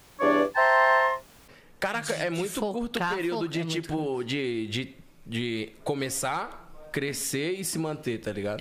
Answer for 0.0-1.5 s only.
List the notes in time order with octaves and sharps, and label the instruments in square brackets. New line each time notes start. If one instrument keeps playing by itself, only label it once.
[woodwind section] E2 G2 D4 C#5 D5
C5 E5 G5 A5 A#5 C6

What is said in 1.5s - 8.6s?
Caraca, é muito focar, curto o período de, é tipo, de, de, de começar, crescer e se manter, tá ligado?